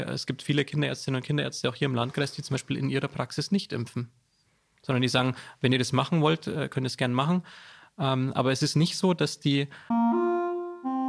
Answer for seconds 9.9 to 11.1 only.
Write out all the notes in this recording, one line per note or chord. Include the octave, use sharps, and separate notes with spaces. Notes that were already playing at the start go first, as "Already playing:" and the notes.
Already playing: A#3
F4
C4